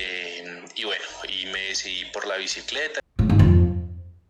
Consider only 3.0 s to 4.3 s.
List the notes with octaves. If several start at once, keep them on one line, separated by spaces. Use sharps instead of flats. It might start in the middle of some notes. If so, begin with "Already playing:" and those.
A2
G#2
F2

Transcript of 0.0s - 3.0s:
y bueno, y me decidí por la bicicleta.